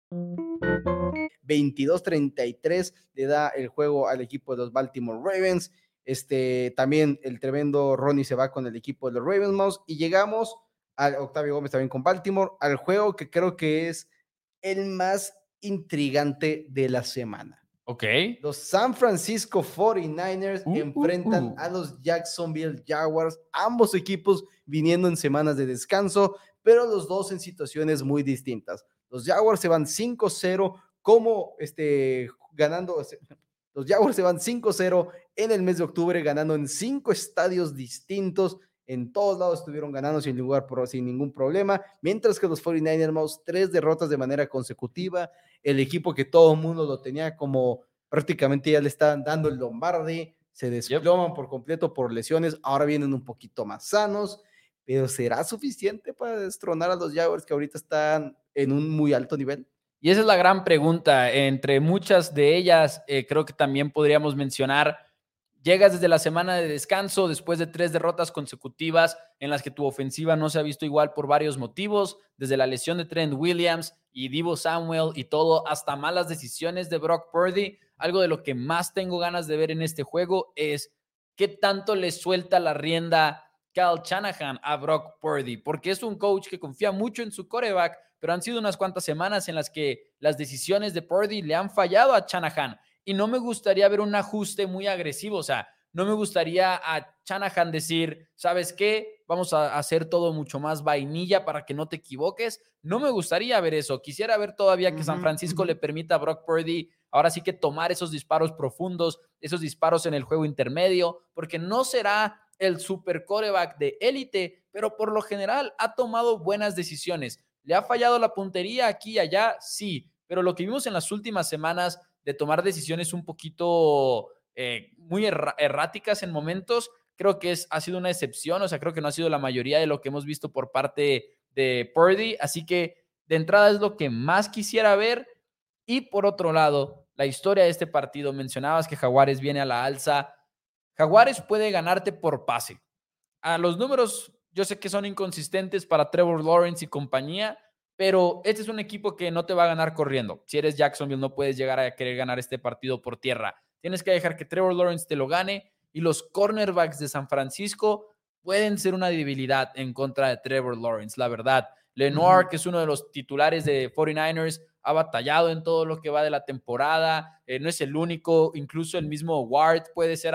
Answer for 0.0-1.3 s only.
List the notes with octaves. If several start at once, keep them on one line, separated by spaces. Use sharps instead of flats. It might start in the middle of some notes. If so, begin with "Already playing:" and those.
F3
E4
C2 F3 D#4 A4 F#6 A#6
E2 F3 C#5 C6
D#4 C#7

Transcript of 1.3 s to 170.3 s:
22-33 le da el juego al equipo de los Baltimore Ravens. Este, también el tremendo Ronnie se va con el equipo de los Ravens, Mouse. Y llegamos a Octavio Gómez también con Baltimore, al juego que creo que es el más intrigante de la semana. Ok. Los San Francisco 49ers uh, uh, enfrentan uh. a los Jacksonville Jaguars, ambos equipos viniendo en semanas de descanso, pero los dos en situaciones muy distintas. Los Jaguars se van 5-0 como este, ganando, los Jaguars se van 5-0 en el mes de octubre, ganando en cinco estadios distintos en todos lados estuvieron ganando sin, lugar, sin ningún problema, mientras que los 49ers, tres derrotas de manera consecutiva, el equipo que todo el mundo lo tenía como prácticamente ya le estaban dando el Lombardi, se desploman por completo por lesiones, ahora vienen un poquito más sanos, pero ¿será suficiente para destronar a los Jaguars que ahorita están en un muy alto nivel? Y esa es la gran pregunta. Entre muchas de ellas, eh, creo que también podríamos mencionar Llegas desde la semana de descanso después de tres derrotas consecutivas en las que tu ofensiva no se ha visto igual por varios motivos, desde la lesión de Trent Williams y Divo Samuel y todo, hasta malas decisiones de Brock Purdy. Algo de lo que más tengo ganas de ver en este juego es qué tanto le suelta la rienda Cal Shanahan a Brock Purdy, porque es un coach que confía mucho en su coreback, pero han sido unas cuantas semanas en las que las decisiones de Purdy le han fallado a Shanahan y no me gustaría ver un ajuste muy agresivo, o sea, no me gustaría a Shanahan decir, ¿sabes qué? Vamos a hacer todo mucho más vainilla para que no te equivoques. No me gustaría ver eso. Quisiera ver todavía que San Francisco le permita a Brock Purdy ahora sí que tomar esos disparos profundos, esos disparos en el juego intermedio, porque no será el super coreback de élite, pero por lo general ha tomado buenas decisiones. ¿Le ha fallado la puntería aquí y allá? Sí, pero lo que vimos en las últimas semanas de tomar decisiones un poquito eh, muy erráticas en momentos, creo que es, ha sido una excepción, o sea, creo que no ha sido la mayoría de lo que hemos visto por parte de Purdy, así que de entrada es lo que más quisiera ver. Y por otro lado, la historia de este partido, mencionabas que Jaguares viene a la alza. Jaguares puede ganarte por pase. A los números Yo sé que son inconsistentes para Trevor Lawrence y compañía, pero este es un equipo que no te va a ganar corriendo. Si eres Jacksonville, no puedes llegar a querer ganar este partido por tierra. Tienes que dejar que Trevor Lawrence te lo gane y los cornerbacks de San Francisco pueden ser una debilidad en contra de Trevor Lawrence, la verdad. Lenoir, que es uno de los titulares de 49ers, ha batallado en todo lo que va de la temporada, eh, no es el único, incluso el mismo Ward puede ser